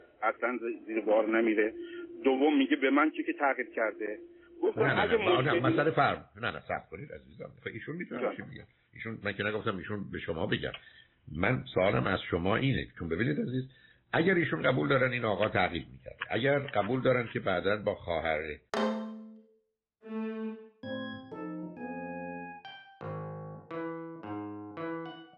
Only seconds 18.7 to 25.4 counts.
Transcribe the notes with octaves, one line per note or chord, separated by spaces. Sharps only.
A3 C5
A3
A2 C4 G#6
F3 D#4 A4
F2 B3 G#5
G5
G#1
E3
G#2
E3
F#5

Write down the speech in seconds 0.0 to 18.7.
اصلا زیر بار نمیره. دوم میگه به من چی که تغییر کرده؟ نه نه نه, نه, مسئله فرم. نه نه صبر کنید عزیزم. ایشون می‌تونه چی بگم ایشون من که نگفتم ایشون به شما بگم من سوالم از شما اینه. چون ببینید عزیز اگر ایشون قبول دارن این آقا تغییر می‌کرد اگر قبول دارن که بعدا با خواهر